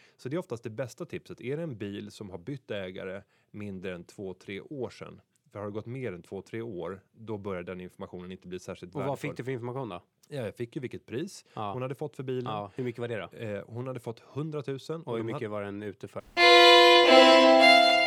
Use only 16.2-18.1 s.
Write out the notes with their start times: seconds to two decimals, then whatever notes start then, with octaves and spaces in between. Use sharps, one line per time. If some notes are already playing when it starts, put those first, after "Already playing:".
16.38 F4 B4
17.05 C4 E4
17.60 F5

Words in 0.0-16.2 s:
Så det är oftast det bästa tipset. Är det en bil som har bytt ägare mindre än två, tre år sedan, för har det gått mer än två, tre år, då börjar den informationen inte bli särskilt Och vad fick du för information då? Ja, jag fick ju vilket pris Ja. hon hade fått för bilen. Ja, hur mycket var det då? Eh, hon hade fått 100 000 och, Och hur mycket var den ute för?